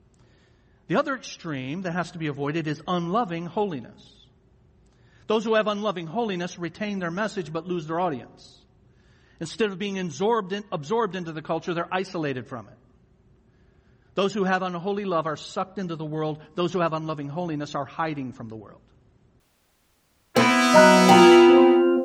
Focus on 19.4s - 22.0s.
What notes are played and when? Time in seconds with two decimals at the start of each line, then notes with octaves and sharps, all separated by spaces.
20.36 B3 C4 E4
20.74 F#3 D#5 A#5 F#6
21.09 F4 G5 A#5
21.48 C4